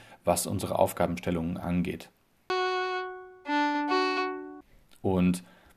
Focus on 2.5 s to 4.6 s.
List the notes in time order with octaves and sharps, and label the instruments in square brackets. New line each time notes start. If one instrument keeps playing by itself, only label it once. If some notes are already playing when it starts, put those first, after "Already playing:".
Already playing: [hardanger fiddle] F#4
D4
F#4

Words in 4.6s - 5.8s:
und